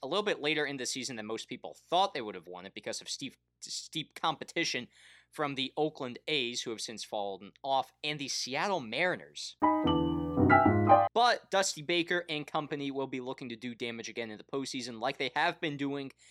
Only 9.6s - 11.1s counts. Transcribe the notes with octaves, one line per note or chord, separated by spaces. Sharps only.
D#4 D#5 G#5 B5
E2 D3 E3 A5 D6 F#7
G1 G2 C3 D#4 F#4
E5 G5 G#5 E6 F6 B6
G#2 F4
D5 F5 G5 G#5 C6 D#6